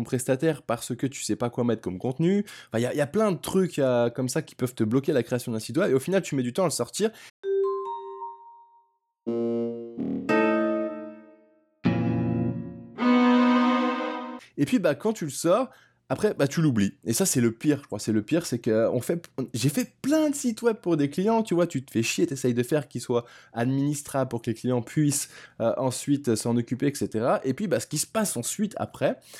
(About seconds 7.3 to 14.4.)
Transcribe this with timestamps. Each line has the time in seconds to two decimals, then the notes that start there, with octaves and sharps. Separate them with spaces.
7.43 G4
7.64 C6
7.85 A#5
9.27 A#2
9.97 D#1
10.29 A2 D#4 A4
11.85 F2 A#2 C#3 E3 C#4
12.99 B3 C4 D#4 C5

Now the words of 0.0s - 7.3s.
prestataire parce que tu sais pas quoi mettre comme contenu. il y, a, plein de trucs euh, comme ça qui peuvent te bloquer la création d'un site web. Et au final, tu mets du temps à le sortir.